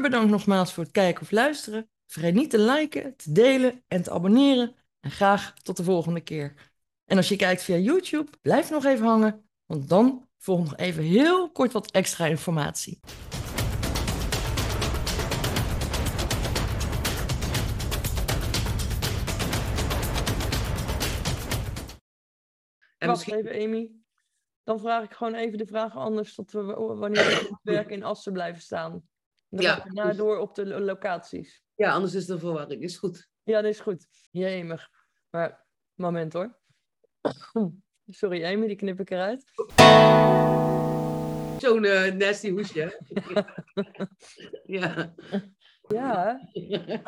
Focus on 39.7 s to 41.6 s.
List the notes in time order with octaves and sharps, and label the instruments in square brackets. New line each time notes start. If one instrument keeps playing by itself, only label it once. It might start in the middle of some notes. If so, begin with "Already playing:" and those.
[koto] D#3 A3 B3 F#4 F#5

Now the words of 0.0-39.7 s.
bedankt nogmaals voor het kijken of luisteren. Vergeet niet te liken, te delen en te abonneren. En graag tot de volgende keer. En als je kijkt via YouTube, blijf nog even hangen, want dan volgt nog even heel kort wat extra informatie. En Wacht misschien... even, Amy. Dan vraag ik gewoon even de vraag anders tot we wanneer we het werk in Assen blijven staan. Dan ja. ik door op de locaties. Ja, anders is de verwarring. Is goed. Ja, dat is goed. Jemig. Maar, moment hoor. Sorry, Amy, die knip ik eruit. Ook